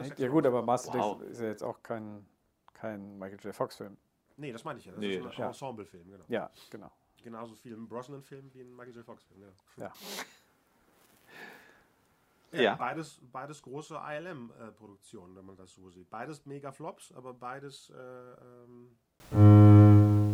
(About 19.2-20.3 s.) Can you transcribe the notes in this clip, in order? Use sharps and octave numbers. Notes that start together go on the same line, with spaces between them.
G#2